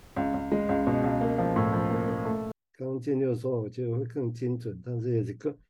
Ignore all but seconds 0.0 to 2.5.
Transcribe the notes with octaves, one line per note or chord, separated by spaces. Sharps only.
C#2
C#2
G#3
C#2
B2
C#2
A#3
F3
A2
F3
A#3
A#3
A3